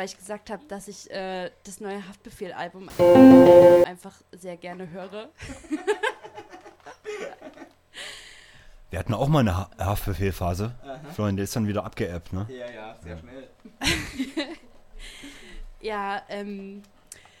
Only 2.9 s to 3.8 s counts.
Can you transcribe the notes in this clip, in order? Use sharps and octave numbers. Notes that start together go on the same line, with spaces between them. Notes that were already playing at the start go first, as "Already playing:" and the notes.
F3
C4
F3
F3
F3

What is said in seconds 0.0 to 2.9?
weil ich gesagt habe, dass ich äh, das neue Haftbefehl-Album